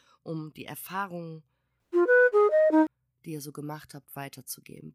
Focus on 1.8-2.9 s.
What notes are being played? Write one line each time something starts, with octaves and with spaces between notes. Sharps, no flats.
F4
B4
G#4
D#5
D#4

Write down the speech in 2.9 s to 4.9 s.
die ihr so gemacht habt, weiterzugeben.